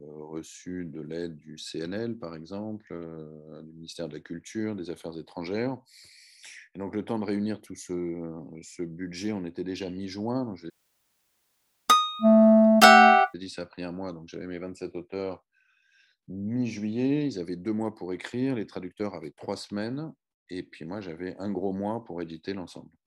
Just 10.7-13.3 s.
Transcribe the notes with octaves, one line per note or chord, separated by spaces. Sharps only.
D#6
A3
A3 G4 E5 F#5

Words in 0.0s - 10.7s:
reçu de l'aide du CNL, par exemple, euh, du ministère de la Culture, des Affaires étrangères. Et donc le temps de réunir tout ce, budget, on était déjà mi-juin, je vous